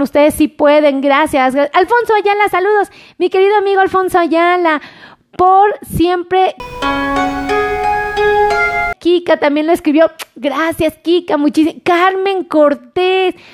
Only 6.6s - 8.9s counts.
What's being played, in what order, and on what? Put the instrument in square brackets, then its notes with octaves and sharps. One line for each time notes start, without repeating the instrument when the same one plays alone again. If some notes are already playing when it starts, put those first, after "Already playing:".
Already playing: [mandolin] B4
C#4
F#5
G#4
G#5
G#4
F5